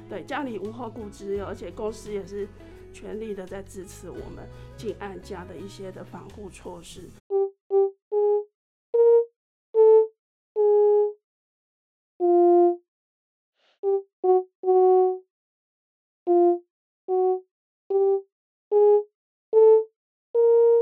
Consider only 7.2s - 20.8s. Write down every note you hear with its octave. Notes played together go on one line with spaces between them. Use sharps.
G4
G4
G#4
A#4
A4
G#4
F4
G4
F#4
F#4
F4
F#4
G4
G#4
A4
A#4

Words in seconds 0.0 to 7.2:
对，家里无后顾之忧，而且公司也是。全力的在支持我们进案家的一些的防护措施，